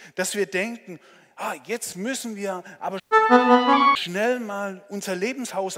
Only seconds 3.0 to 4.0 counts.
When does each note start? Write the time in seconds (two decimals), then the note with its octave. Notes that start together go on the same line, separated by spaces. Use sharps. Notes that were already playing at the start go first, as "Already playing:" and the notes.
3.12 A4
3.21 A5
3.30 B3
3.49 B3 B5
3.68 C#4
3.73 D6
3.77 C#6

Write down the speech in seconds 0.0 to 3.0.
Dass wir denken, ah, jetzt müssen wir aber